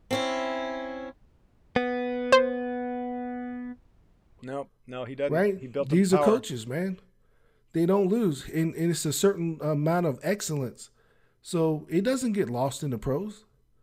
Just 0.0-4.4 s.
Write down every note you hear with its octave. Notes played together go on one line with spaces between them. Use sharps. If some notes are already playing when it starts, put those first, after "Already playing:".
C4 C#4 E4
B3
C5